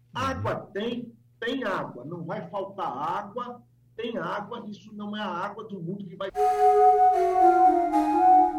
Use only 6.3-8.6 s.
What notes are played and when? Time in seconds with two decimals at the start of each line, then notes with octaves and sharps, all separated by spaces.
6.35 G#4 F#5
6.55 F#5
6.75 F#5
6.94 F#5
7.14 F#4 F5
7.33 F#5
7.40 F4
7.53 F#5
7.66 D#4
7.73 F5
7.92 D#4 G#5
8.12 F4
8.18 F#5
8.31 D#4